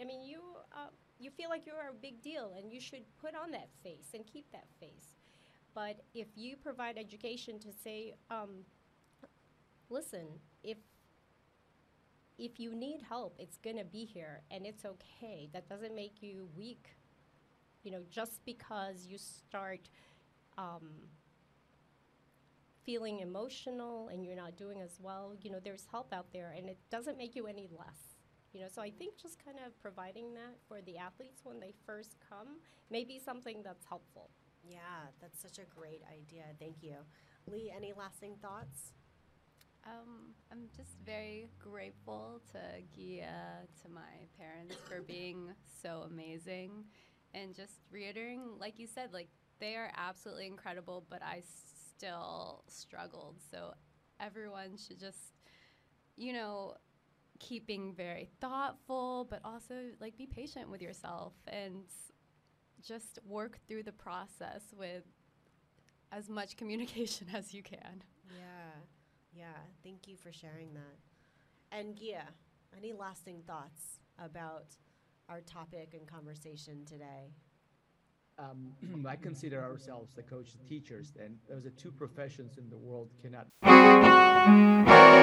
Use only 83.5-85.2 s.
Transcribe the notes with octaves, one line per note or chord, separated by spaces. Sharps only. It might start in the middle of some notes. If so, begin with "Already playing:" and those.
G3 C4 F#4 G#4
F#4
G#3
E3 C4 F#4 A#4 C#5 D5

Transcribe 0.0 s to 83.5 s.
I mean, you uh, you feel like you're a big deal, and you should put on that face and keep that face. But if you provide education to say, um, listen, if if you need help, it's gonna be here, and it's okay. That doesn't make you weak. You know, just because you start. Um, feeling emotional and you're not doing as well, you know, there's help out there and it doesn't make you any less. You know, so I think just kind of providing that for the athletes when they first come may be something that's helpful. Yeah that's such a great idea. Thank you. Lee any lasting thoughts? Um, I'm just very grateful to Gia, to my parents for being so amazing, and just reiterating, like you said, like they are absolutely incredible, but I still struggled. So everyone should just, you know, keeping very thoughtful, but also like be patient with yourself and just work through the process with as much communication as you can. Yeah, yeah. Thank you for sharing that. And Gia, any lasting thoughts about our topic and conversation today? Um, I consider ourselves the coaches, teachers, and those are two professions in the world cannot